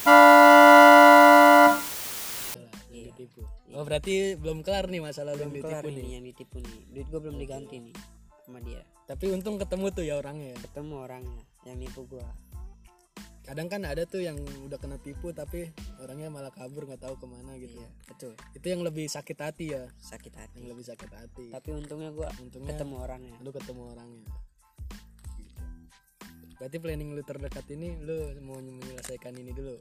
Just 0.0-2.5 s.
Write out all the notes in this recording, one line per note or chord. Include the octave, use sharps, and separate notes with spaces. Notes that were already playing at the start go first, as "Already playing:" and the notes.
D4 F5 B5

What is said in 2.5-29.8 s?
masalah, yang iya. ditipu. Oh berarti belum kelar nih masalah lu yang belum kelar ditipu nih. nih yang ditipu nih. Duit gue belum diganti nih sama dia. Tapi untung ketemu tuh ya orangnya. Ketemu orangnya yang nipu gue kadang kan ada tuh yang udah kena tipu tapi orangnya malah kabur nggak tahu ke mana gitu. Iya betul. Itu yang lebih sakit hati ya. Sakit hati. Yang lebih sakit hati. Tapi untungnya gue Untungnya- ketemu orangnya. Lu ketemu orangnya. Berarti planning lu terdekat ini lu mau menyelesaikan ini dulu.